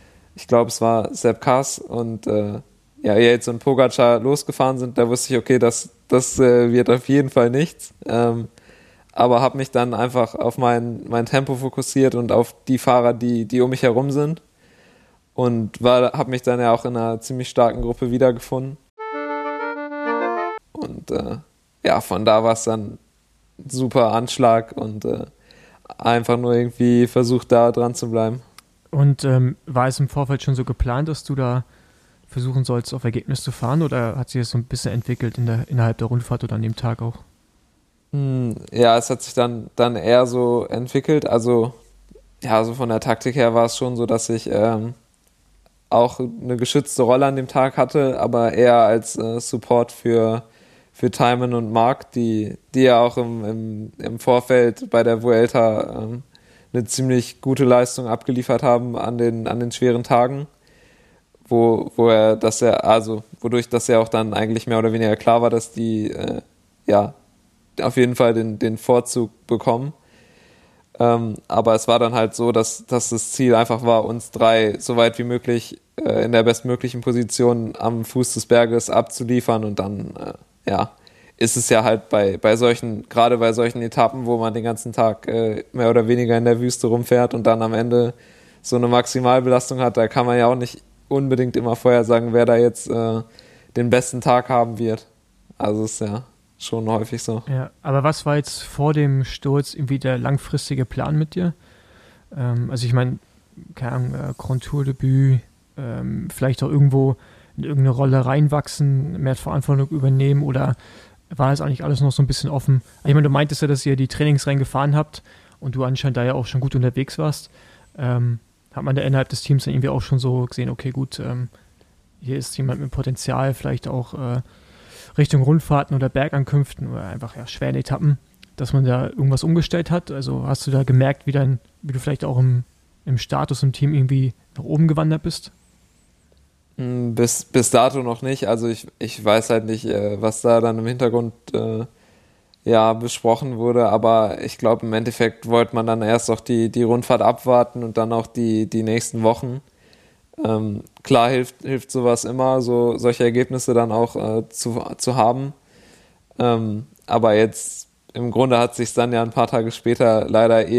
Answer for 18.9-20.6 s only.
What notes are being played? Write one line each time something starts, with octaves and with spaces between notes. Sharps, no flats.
A4
D4
A4
D4 D5
D4 A#4
D4
D4
A#3 D5
F4 C5
A4 D#5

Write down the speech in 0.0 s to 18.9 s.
ich glaube, es war Sepp Kass und äh, ja, jetzt und Pogacar losgefahren sind, da wusste ich, okay, das, das äh, wird auf jeden Fall nichts. Ähm, aber habe mich dann einfach auf mein, mein Tempo fokussiert und auf die Fahrer, die, die um mich herum sind. Und habe mich dann ja auch in einer ziemlich starken Gruppe wiedergefunden.